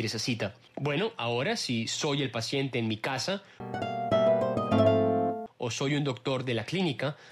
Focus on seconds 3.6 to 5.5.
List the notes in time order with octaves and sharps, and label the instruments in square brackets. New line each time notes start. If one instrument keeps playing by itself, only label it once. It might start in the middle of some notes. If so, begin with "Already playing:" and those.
Already playing: [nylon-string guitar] B2 G3 A#3
F#5
F5
B2 G3 A#3 E5
B4
C5
D#5
G#2 F3 A3 C4 F5
E5
F5